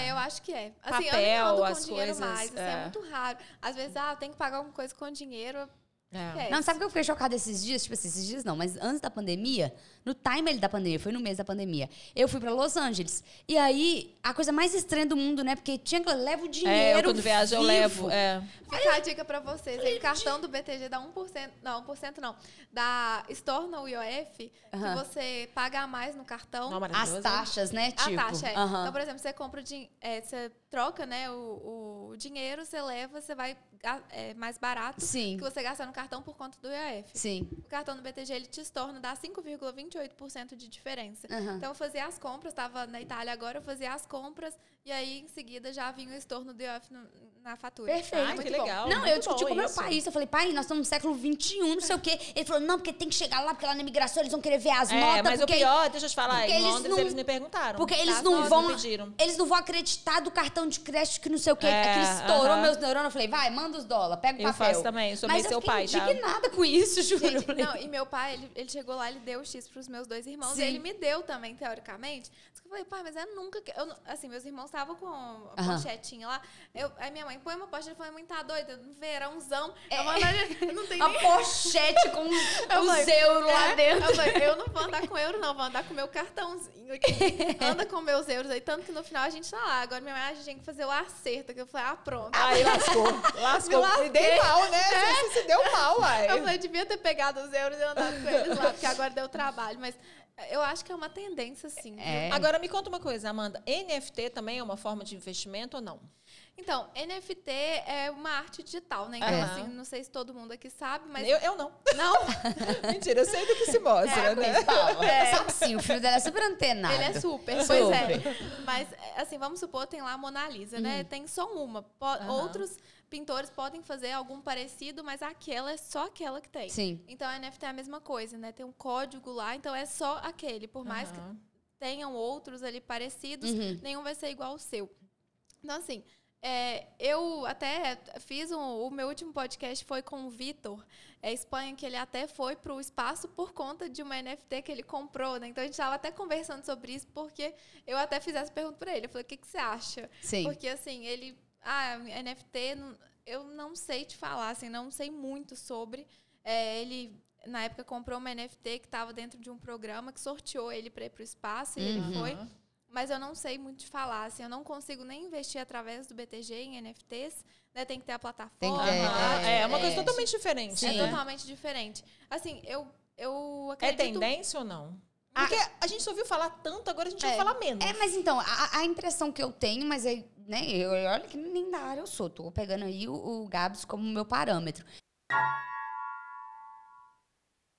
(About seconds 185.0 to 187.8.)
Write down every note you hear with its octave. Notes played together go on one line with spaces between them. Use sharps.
A5 B5 C#6 F6 G#6 A#6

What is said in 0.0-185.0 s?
é, eu acho que é. Assim, eu Papel, nem ando com as dinheiro coisas, mais, assim, é. é. muito raro. Às vezes, ah, eu tenho que pagar alguma coisa com dinheiro, É. Esquece. Não, sabe que eu fiquei chocada esses dias? Tipo assim, esses dias não, mas antes da pandemia, no time da pandemia, foi no mês da pandemia, eu fui pra Los Angeles. E aí, a coisa mais estranha do mundo, né? Porque tinha que levar o dinheiro. É, eu quando viajo eu levo. É. Fica a dica pra vocês. aí, O cartão do BTG dá 1%. Não, 1% não. Da Store no IOF, que você paga a mais no cartão. Não. As taxas, né? A Tipo, taxa, é. aham. Então, por exemplo, você compra o din- é, você troca né, o, o dinheiro, você leva, você vai é, mais barato Sim. que você gastar no cartão por conta do IOF. Sim. O cartão do BTG ele te torna, dá 5,28% de diferença. Aham. Então eu fazia as compras, estava na Itália agora, eu fazia as compras e aí em seguida já vinha o estorno do IOF no- na fatura. Perfeito. Ai, Muito que bom. legal. Não, muito eu discuti com meu pai isso. Eu falei, pai, nós estamos no século XXI, não sei o quê. Ele falou, não, porque tem que chegar lá, porque lá na imigração eles vão querer ver as É, notas. mas o porque pior, deixa eu te falar, em eles Londres não- eles me perguntaram. Porque eles Tá, não vão. me pediram. Eles não vão acreditar do cartão de crédito que não sei o quê. É, Aquilo estourou aham. meus neurônios. Eu falei, vai, manda os dólares, pega o Eu papel. faço também, eu sou Mas meio seu pai, tá? indignada com isso, juro. Eu Gente, não, e meu pai, ele, ele chegou lá, ele deu o X pros meus dois irmãos. Sim. E ele me deu também, teoricamente. Eu falei, pai, mas é nunca que. Eu, assim, meus irmãos estavam com a Aham. pochetinha lá. Eu, aí minha mãe põe uma pochete. Ele falou, mãe, tá doida? Verãozão. É. Eu mandei, não tem Uma nem. pochete com Eu os euros lá é? dentro. Eu, falei, eu não vou andar com euro, não, vou andar com meu cartãozinho aqui. Anda com meus euros aí. Tanto que no final a gente tá lá. Agora minha mãe, a gente tem que fazer o acerto. Que eu falei, ah, pronto. Aí lascou. Lascou. lasquei. E dei mal, né? Você se deu mal, uai. Eu falei, devia ter pegado os euros e andado com eles lá, porque agora deu trabalho. Mas eu acho que é uma tendência, sim. É. Agora me conta uma coisa, Amanda. NFT também é uma forma de investimento ou não? Então, NFT é uma arte digital, né? Então, Aham. assim, não sei se todo mundo aqui sabe, mas. Eu, eu não. Não, Mentira, eu sei do que se mostra, É, né? Paulo, É. Sabe sim, o filho dela é super antenado. ele é super, Super. pois é. Mas, assim, vamos supor, tem lá a Mona Lisa, né? Uhum. Tem só uma. Po- Aham. Outros pintores podem fazer algum parecido, mas aquela é só aquela que tem. Sim. Então, a NFT é a mesma coisa, né? Tem um código lá, então é só aquele. Por mais que Aham. tenham outros ali parecidos, Uhum. nenhum vai ser igual ao seu. Então, assim, é, eu até fiz um, o meu último podcast foi com o Vitor, é Espanha, que ele até foi para o espaço por conta de uma NFT que ele comprou, né? Então a gente estava até conversando sobre isso, porque eu até fiz essa pergunta para ele. Eu falei, o que, que você acha? Sim. Porque assim, ele. Ah, NFT, eu não sei te falar, assim, não sei muito sobre. É, ele, na época, comprou uma NFT que estava dentro de um programa que sorteou ele para ir para o espaço e Uhum. ele foi. Mas eu não sei muito te falar, assim, eu não consigo nem investir através do BTG em NFTs, né? Tem que ter a plataforma. Tem Aham. É, é uma coisa é. totalmente diferente. É né? totalmente diferente. Assim, eu, eu É acredito... tendência ou não? Porque a gente só ouviu falar tanto, agora a gente É. vai falar menos. É, mas então, a, a impressão que eu tenho, mas aí, né, eu, olha que nem da área eu sou, tô pegando aí o, o Gabs como meu parâmetro.